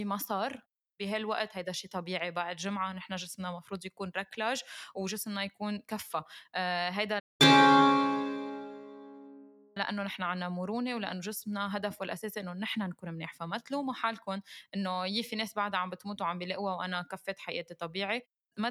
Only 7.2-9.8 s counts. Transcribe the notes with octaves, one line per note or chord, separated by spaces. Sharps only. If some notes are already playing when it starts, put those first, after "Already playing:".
G#3 C#4 C5 D6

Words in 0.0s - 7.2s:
ما صار بهالوقت هيدا شيء طبيعي. بعد جمعة نحن جسمنا مفروض يكون ركلاج وجسمنا يكون كفى آه هيدا